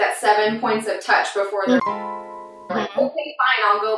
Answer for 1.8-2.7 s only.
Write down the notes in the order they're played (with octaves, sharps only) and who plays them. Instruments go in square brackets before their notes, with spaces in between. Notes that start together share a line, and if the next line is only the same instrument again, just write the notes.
[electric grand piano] C6
[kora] G#3 C4 F4 A4 [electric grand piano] B5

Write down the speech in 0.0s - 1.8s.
that seven points of touch before they're